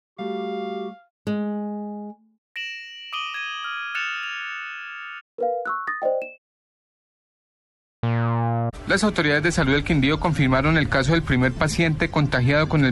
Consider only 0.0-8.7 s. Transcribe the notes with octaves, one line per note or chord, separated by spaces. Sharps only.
G3 A3 F#4 G4 F5
G#3
A#6 D7 E7 F#7
D6 D#6 D7 D#7 F#7 G7
G#6 D#7
F6
F6 F#6 A6 C#7 E7 F7
F7
A#4 B4 F5
C#6 E6 F#6
D#6 A6 A#6
C5 D5 D#5 G5
E7
A#2